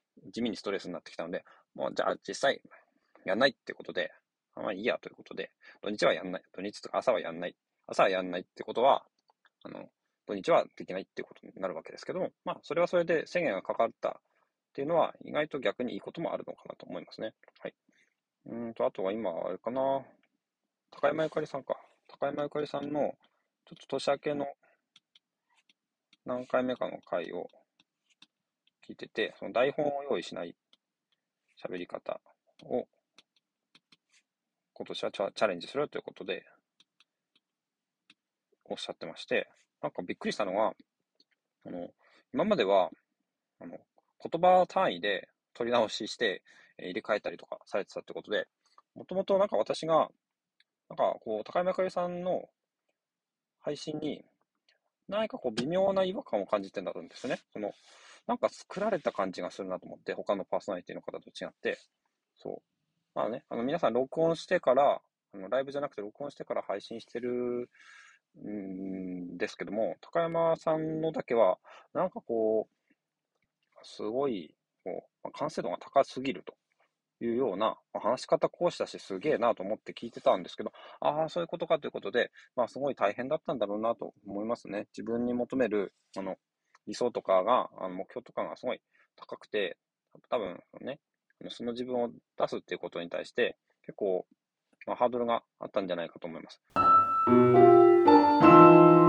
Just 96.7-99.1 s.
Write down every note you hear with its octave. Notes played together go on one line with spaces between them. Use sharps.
E6
B2
F4 G4
D4 A#4 A5
E3 F3 D#4 C6 E6 E7